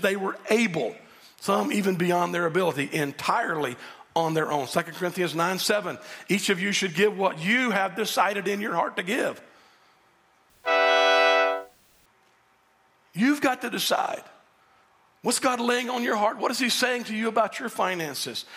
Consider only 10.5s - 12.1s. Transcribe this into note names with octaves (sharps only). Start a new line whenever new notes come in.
D4 G4 B4 E5 F#5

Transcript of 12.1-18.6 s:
You've got to decide. What's God laying on your heart? What is He saying to you about your finances?